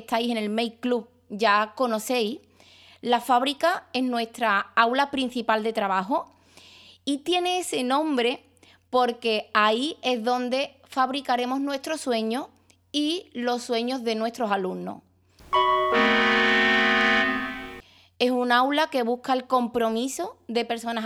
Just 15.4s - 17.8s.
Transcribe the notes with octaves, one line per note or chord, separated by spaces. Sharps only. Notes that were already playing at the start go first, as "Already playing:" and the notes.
F#4 D#5 B5 C#6
A3 B3 C4 A#4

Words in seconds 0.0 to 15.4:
estáis en el Make Club ya conocéis, la fábrica es nuestra aula principal de trabajo y tiene ese nombre porque ahí es donde fabricaremos nuestros sueños y los sueños de nuestros alumnos.